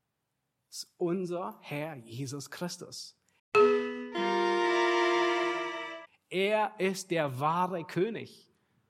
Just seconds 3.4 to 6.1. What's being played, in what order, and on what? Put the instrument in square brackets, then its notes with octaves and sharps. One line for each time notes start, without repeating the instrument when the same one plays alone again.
[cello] B3 [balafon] G#4
[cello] G3 [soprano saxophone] F4 [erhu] A#4
[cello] E4 D5